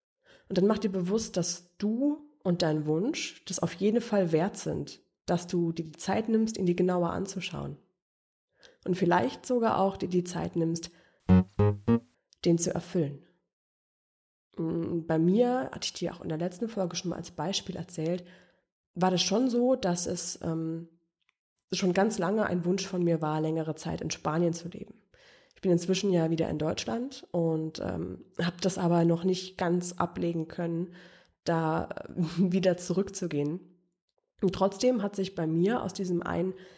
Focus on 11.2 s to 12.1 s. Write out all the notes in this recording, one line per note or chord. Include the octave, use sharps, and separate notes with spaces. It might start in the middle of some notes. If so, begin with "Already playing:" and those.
F#2 F#3
G#2 G#3
A#2 A#3